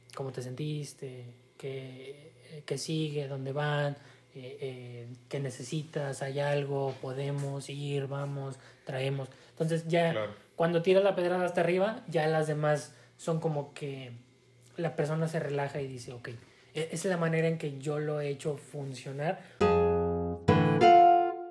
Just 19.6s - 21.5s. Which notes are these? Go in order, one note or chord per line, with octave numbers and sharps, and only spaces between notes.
F2 G#4 A5
A2 D3 E3 A3
F4 A4 F5 F#5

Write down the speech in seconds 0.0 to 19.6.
cómo te sentiste, qué, eh, qué sigue, dónde van, eh, eh, qué necesitas, hay algo, podemos ir, vamos, traemos. Entonces ya Claro. cuando tiras la pedrada hasta arriba, ya las demás son como que la persona se relaja y dice, ok, esa es la manera en que yo lo he hecho funcionar.